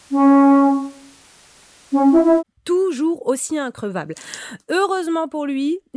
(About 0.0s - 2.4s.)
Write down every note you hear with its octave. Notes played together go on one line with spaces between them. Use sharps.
C#4
C#4
E4
E4